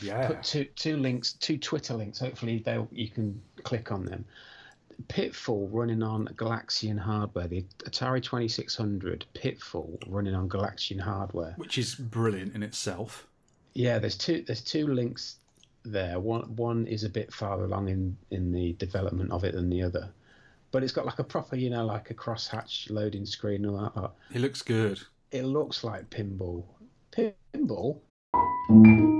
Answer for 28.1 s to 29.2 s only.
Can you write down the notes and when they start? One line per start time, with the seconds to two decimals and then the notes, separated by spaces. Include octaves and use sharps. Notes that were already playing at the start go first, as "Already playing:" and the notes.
28.34 B5
28.69 A2
28.85 D7
28.98 D#4